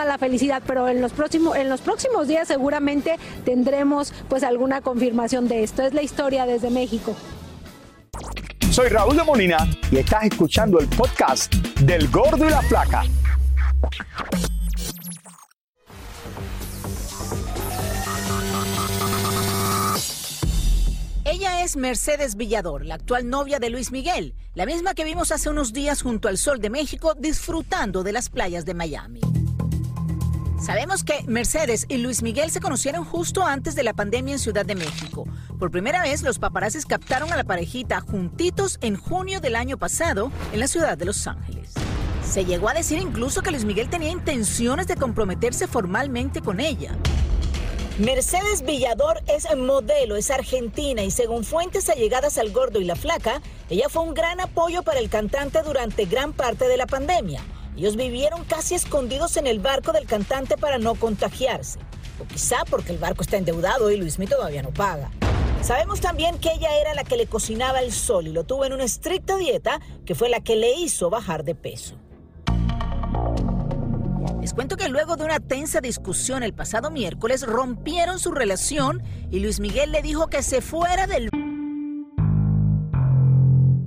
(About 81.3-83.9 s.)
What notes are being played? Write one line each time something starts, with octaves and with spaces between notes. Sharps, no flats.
D4
G#1
F1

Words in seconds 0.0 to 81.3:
la felicidad, pero en los próximos, en los próximos días seguramente tendremos pues alguna confirmación de esto. Es la historia desde México. Soy Raúl de Molina y estás escuchando el podcast del Gordo y la Flaca. Es Mercedes Villador, la actual novia de Luis Miguel, la misma que vimos hace unos días junto al Sol de México disfrutando de las playas de Miami. Sabemos que Mercedes y Luis Miguel se conocieron justo antes de la pandemia en Ciudad de México. Por primera vez, los paparazzis captaron a la parejita juntitos en junio del año pasado en la ciudad de Los Ángeles. Se llegó a decir incluso que Luis Miguel tenía intenciones de comprometerse formalmente con ella. Mercedes Villador es modelo, es argentina y según fuentes allegadas al gordo y la flaca, ella fue un gran apoyo para el cantante durante gran parte de la pandemia. Ellos vivieron casi escondidos en el barco del cantante para no contagiarse. O quizá porque el barco está endeudado y Luismi todavía no paga. Sabemos también que ella era la que le cocinaba el sol y lo tuvo en una estricta dieta que fue la que le hizo bajar de peso. Cuento que luego de una tensa discusión el pasado miércoles rompieron su relación y Luis Miguel le dijo que se fuera del